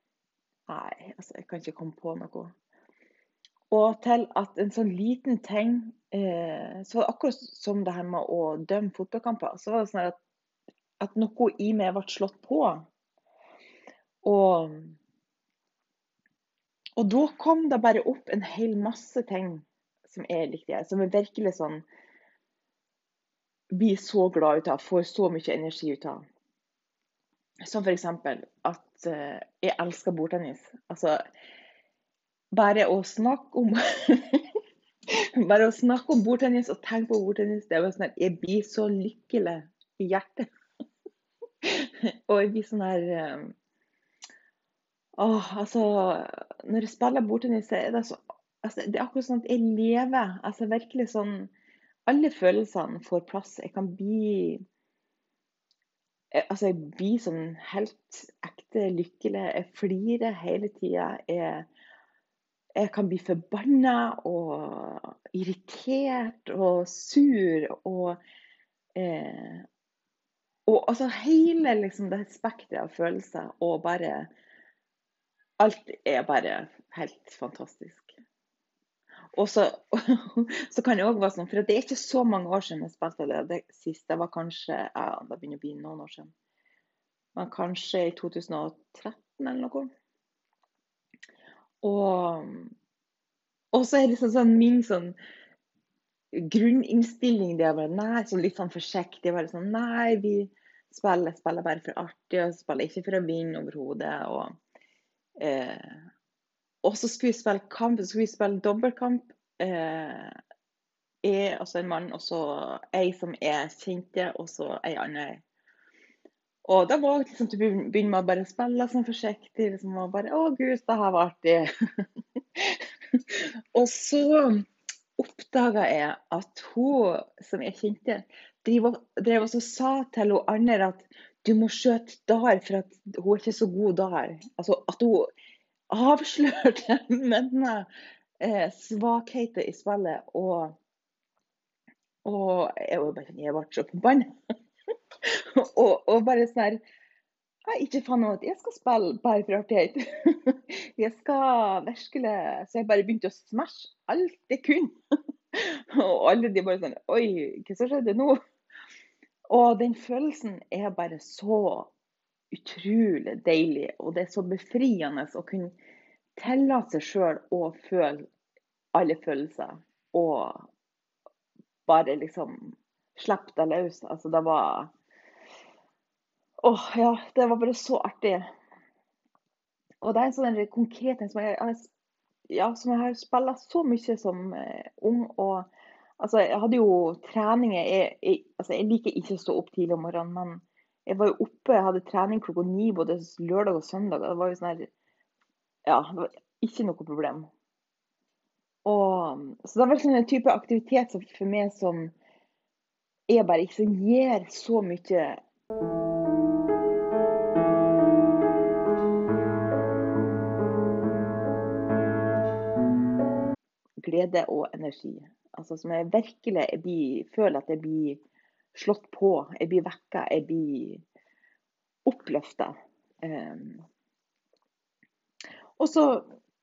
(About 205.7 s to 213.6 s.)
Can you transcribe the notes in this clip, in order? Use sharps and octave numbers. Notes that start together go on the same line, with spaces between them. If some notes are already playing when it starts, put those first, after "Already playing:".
Already playing: A3
E3
D#4
G#4
A3
E3
D#4
G#4
G#3
A2
C#4
A2
G#3
A2
C#4
A2
A3
B2
C#4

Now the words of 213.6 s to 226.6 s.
glede og energi. Altså som jeg virkelig jeg blir, føler at jeg blir slått på, jeg blir vekka, jeg blir oppløfta. Um, så,